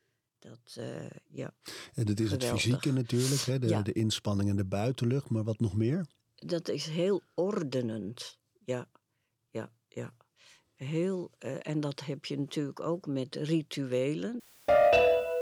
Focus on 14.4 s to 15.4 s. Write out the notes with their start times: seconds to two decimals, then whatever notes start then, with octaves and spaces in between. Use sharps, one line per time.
14.68 D5 D#5 F5
14.93 B4 E5 E7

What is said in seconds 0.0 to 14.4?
Dat, eh, ja, En dat is het fysieke natuurlijk, hè? De, Ja. de inspanning en de buitenlucht. Maar wat nog meer? dat is heel ordenend. Ja, ja, ja. Heel, eh, en dat heb je natuurlijk ook met rituelen.